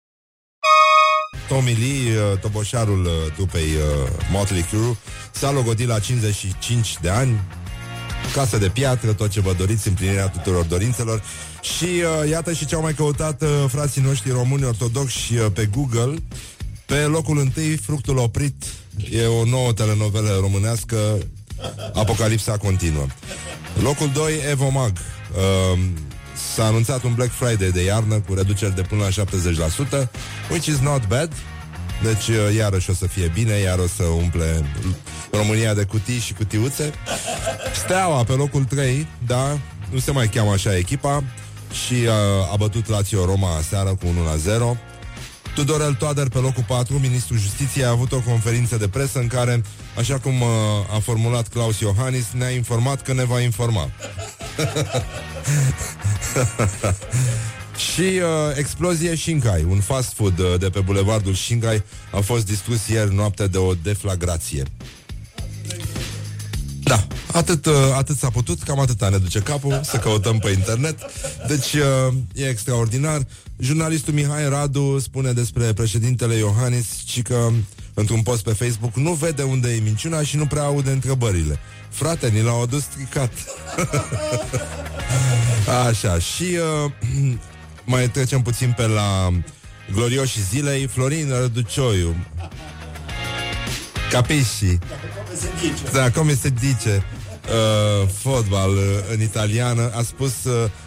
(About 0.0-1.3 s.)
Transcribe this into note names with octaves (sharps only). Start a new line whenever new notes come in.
D#5 C#6 D#6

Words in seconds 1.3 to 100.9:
Tommy Lee, uh, toboșarul uh, trupei uh, Motley Crue S-a logodit la 55 de ani. Casă de piatră, tot ce vă doriți, împlinirea tuturor dorințelor. Și uh, iată și ce au mai căutat uh, frații noștri români ortodoxi uh, pe Google. Pe locul întâi, Fructul Oprit. E o nouă telenovelă românească. Apocalipsa continuă. Locul 2, Evomag uh, S-a anunțat un Black Friday de iarnă Cu reduceri de până la 70% Which is not bad deci uh, iarăși o să fie bine, iar o să umple România de cutii și cutiuțe. Steaua pe locul 3, da, nu se mai cheamă așa echipa și uh, a bătut Lazio Roma seară cu 1 la 0. Tudorel Toader pe locul 4, ministrul justiției, a avut o conferință de presă în care, așa cum uh, a formulat Claus Iohannis, ne-a informat că ne va informa. Și uh, explozie Shinkai, un fast food uh, de pe bulevardul Shinkai a fost distrus ieri noapte de o deflagrație. Da, atât, uh, atât s-a putut, cam atâta ne duce capul, să căutăm pe internet. Deci uh, e extraordinar. Jurnalistul Mihai Radu spune despre președintele Iohannis și că într-un post pe Facebook, nu vede unde e minciuna și nu prea aude întrebările. Frate, ni l-au adus stricat. Așa, și uh, mai trecem puțin pe la glorioși zilei. Florin Răducioiu. Capisci? Da, come se dice uh, fotbal uh, în italiană. A spus uh,